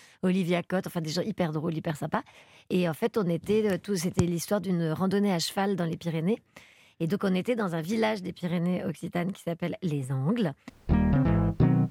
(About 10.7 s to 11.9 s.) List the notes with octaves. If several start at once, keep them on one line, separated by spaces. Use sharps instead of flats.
D#1 D#2 G3 A#3
C#3 C4
G#1 C#2 G#2 E3
B2 D#3 F#3 C4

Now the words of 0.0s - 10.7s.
Olivia Cotte, enfin des gens hyper drôles, hyper sympas. Et en fait, on était, euh, tout, c'était l'histoire d'une randonnée à cheval dans les Pyrénées. Et donc, on était dans un village des Pyrénées occitanes qui s'appelle Les Angles,